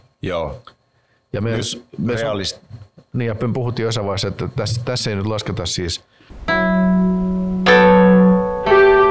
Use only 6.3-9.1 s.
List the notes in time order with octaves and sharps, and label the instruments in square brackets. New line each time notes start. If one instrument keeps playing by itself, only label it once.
[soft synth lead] F#3 [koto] E4
[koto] B3 G5 [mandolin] A4 C#5
[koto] A3 [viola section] G4 [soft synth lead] A5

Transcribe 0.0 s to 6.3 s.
Joo. Ja myös, myös realist, niin ja puhuttiin jossain vaiheessa, että tässä, tässä ei nyt lasketa siis